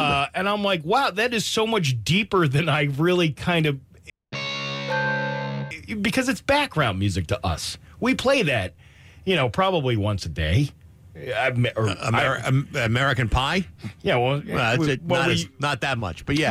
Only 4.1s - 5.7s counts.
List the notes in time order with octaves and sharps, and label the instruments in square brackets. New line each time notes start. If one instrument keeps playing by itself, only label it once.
[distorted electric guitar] C#2 C#5
[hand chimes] C5 A5 G6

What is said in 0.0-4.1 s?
Uh, and I'm like, wow, that is so much deeper than I really kind of